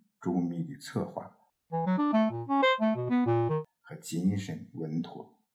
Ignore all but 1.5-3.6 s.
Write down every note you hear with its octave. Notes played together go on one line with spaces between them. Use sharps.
E3
F#3
D4
A3
A#2
C#4
C5
A3
B2
B3
A#2
D#3